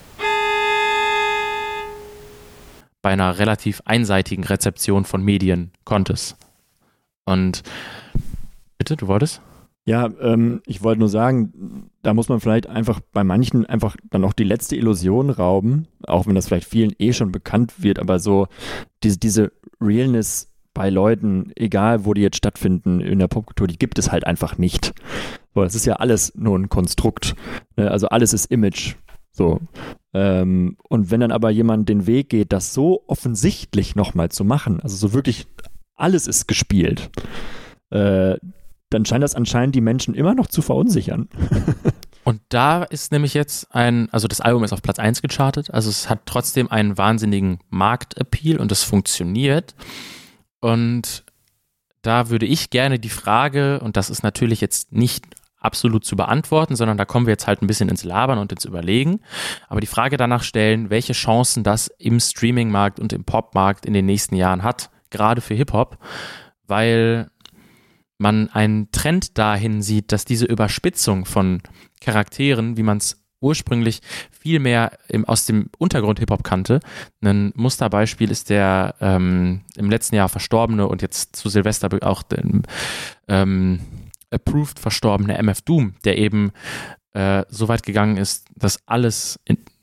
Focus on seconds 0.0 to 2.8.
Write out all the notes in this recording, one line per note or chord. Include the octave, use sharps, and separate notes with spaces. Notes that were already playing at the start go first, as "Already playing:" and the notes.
G#4 A5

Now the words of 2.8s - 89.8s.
bei einer relativ einseitigen Rezeption von Medien konntest. Und bitte, du wolltest? Ja, ähm, ich wollte nur sagen, da muss man vielleicht einfach bei manchen einfach dann auch die letzte Illusion rauben, auch wenn das vielleicht vielen eh schon bekannt wird, aber so diese, diese Realness bei Leuten, egal wo die jetzt stattfinden in der Popkultur, die gibt es halt einfach nicht. So, das ist ja alles nur ein Konstrukt. Ne? Also alles ist Image. So. Ähm, und wenn dann aber jemand den Weg geht, das so offensichtlich nochmal zu machen, also so wirklich alles ist gespielt, äh, dann scheint das anscheinend die Menschen immer noch zu verunsichern. Und da ist nämlich jetzt ein, also das Album ist auf Platz 1 gechartet, also es hat trotzdem einen wahnsinnigen Marktappeal und es funktioniert. Und da würde ich gerne die Frage, und das ist natürlich jetzt nicht absolut zu beantworten, sondern da kommen wir jetzt halt ein bisschen ins Labern und ins Überlegen, aber die Frage danach stellen, welche Chancen das im Streaming-Markt und im Pop-Markt in den nächsten Jahren hat, gerade für Hip-Hop, weil man einen Trend dahin sieht, dass diese Überspitzung von Charakteren, wie man es ursprünglich viel mehr im, aus dem Untergrund Hip-Hop kannte. Ein Musterbeispiel ist der ähm, im letzten Jahr verstorbene und jetzt zu Silvester auch den, ähm, approved verstorbene MF Doom, der eben äh, so weit gegangen ist, dass alles in,